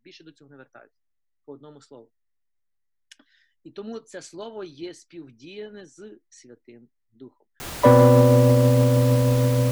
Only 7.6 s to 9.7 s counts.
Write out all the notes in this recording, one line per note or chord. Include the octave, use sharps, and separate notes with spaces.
B2 C4 B4 D5 B5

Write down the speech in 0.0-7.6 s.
Більше до цього не вертаюся. По одному слову. І тому це слово є співдіяне з Святим Духом.